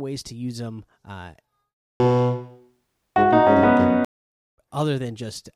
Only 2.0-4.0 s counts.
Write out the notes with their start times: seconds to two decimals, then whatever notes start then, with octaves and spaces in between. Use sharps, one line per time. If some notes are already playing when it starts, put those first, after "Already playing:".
Already playing: B2
3.16 G#2 F#4
3.32 A#2 D#4
3.47 G#2 C#4
3.56 F#2
3.62 G#2 B3
3.78 F#2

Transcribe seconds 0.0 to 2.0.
ways to use them uh,